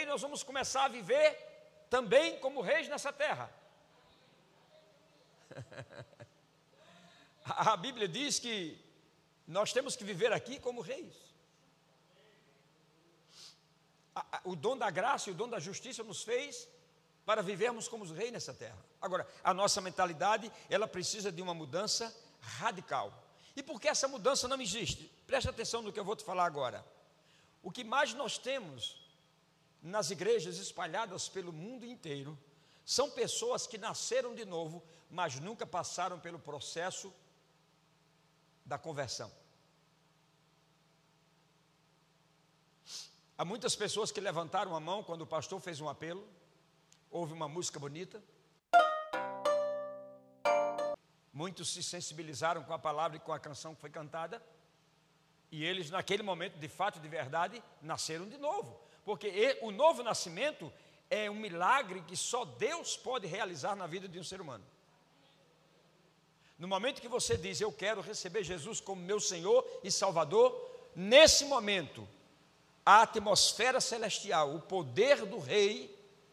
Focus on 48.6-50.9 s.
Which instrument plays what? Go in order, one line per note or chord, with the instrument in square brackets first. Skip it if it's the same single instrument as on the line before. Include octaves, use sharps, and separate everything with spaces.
[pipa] F5
D#5
C3 G3
D5
D3 G3 A#3 D5
D5